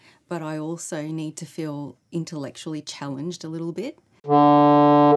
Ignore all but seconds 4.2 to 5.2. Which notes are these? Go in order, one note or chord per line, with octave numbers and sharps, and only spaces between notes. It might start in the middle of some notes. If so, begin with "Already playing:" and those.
D3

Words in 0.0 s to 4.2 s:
but I also need to feel intellectually challenged a little bit.